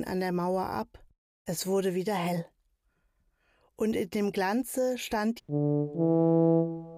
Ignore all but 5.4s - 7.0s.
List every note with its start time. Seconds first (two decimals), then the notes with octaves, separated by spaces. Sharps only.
5.50 D3
5.96 E3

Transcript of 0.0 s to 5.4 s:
an der Mauer ab, es wurde wieder hell. Und in dem Glanze stand